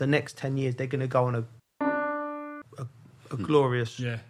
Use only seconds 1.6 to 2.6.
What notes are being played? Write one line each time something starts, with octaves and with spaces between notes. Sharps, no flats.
D4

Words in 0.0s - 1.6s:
The next ten years, they're going to go on a,